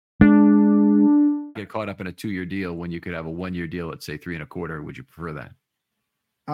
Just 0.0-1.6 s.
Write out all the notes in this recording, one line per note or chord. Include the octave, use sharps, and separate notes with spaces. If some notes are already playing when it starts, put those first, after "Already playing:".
G#3 D4